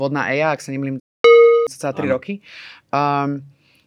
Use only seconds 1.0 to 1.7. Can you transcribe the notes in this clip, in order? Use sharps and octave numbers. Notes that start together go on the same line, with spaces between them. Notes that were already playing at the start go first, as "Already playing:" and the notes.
A#4